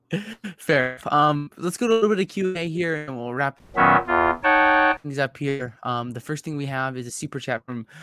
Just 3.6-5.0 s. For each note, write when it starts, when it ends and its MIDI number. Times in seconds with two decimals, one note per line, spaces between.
3.76 3.96 46
3.76 3.96 51
3.76 3.96 54
3.76 3.96 59
3.76 3.96 61
3.76 3.96 76
4.07 4.30 40
4.07 4.30 65
4.44 4.91 63
4.44 4.91 73
4.44 4.91 78
4.44 4.91 79
4.44 4.91 81